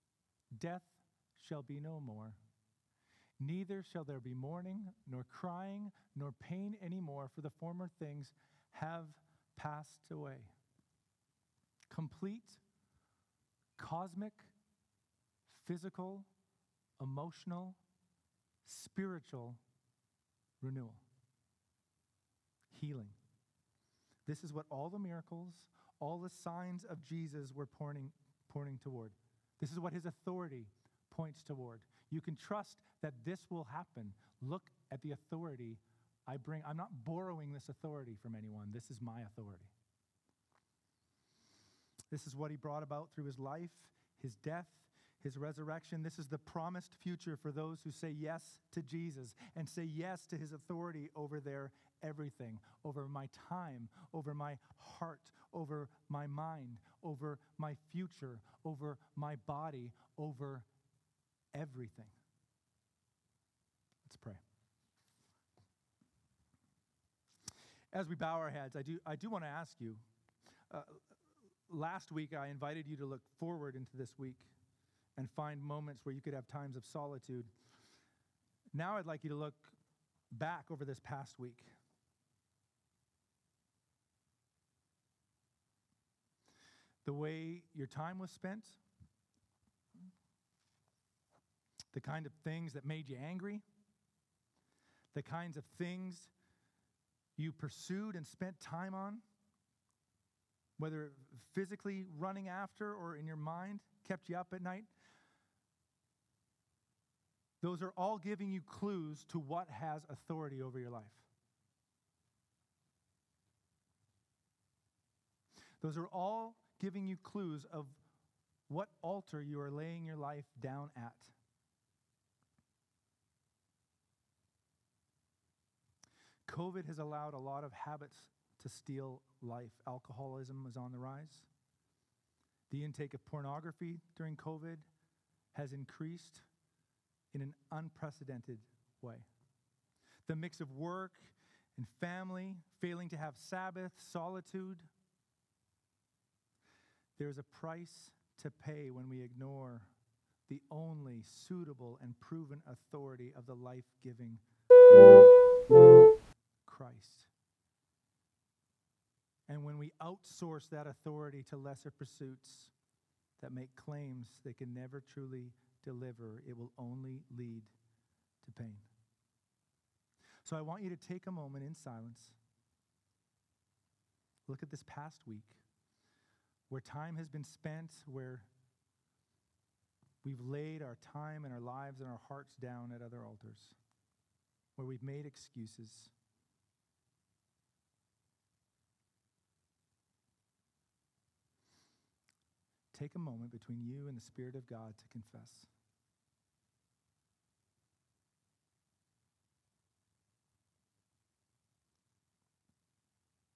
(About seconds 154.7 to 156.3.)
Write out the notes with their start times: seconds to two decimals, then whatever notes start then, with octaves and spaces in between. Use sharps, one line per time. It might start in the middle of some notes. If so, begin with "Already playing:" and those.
Already playing: B4
154.91 A2 G3
155.70 C3 F3 A4